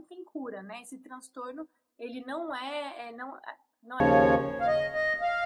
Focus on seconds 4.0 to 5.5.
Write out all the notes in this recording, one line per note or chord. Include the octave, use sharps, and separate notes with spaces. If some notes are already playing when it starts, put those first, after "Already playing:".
Already playing: D#2 C#3 F3 C#5
F5
D#5
D#5
F5